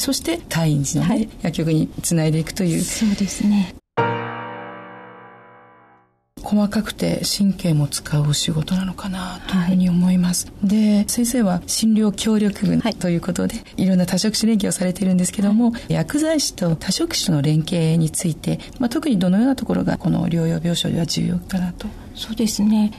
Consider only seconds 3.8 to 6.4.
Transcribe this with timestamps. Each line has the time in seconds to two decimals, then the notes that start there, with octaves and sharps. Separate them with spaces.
3.97 B1 A#2 A#4 A#5 F6